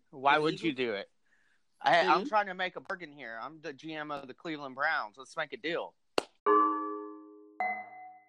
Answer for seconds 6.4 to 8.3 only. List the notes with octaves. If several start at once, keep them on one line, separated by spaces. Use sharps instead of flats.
D#4 G#4 C5 C6
F#5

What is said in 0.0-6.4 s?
Why would you do it? I, I'm Mhm. trying to make a bargain here. I'm the GM of the Cleveland Browns. Let's make a deal.